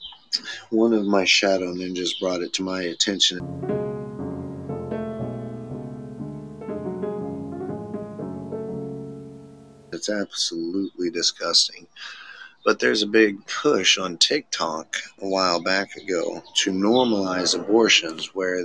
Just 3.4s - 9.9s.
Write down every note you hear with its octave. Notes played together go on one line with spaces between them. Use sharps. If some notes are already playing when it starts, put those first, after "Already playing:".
Already playing: F#1 F2 C#3 F3
F#4
C#2 B2 F#3 G#3 G#4
F#1 F2 C#3 F#3
F1 F2 F3 G#3 A4
A3 A4
B1 B2 G#3
C#2 B2 G#3
D2 D3 G#3
A4
F1 F2 D3 G#3 G#4
F#3 F#4
G#3 G#4
G#1 F#2 C#3 F3 G#3
F4
F#4
A1 A2 F3 G#3 G#4
G#3 G#4
F#1 F#2 D3 F#3 A3 A4
A3 A4
C#2 C#3 F#3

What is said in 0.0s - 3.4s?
One of my shadow ninjas brought it to my attention.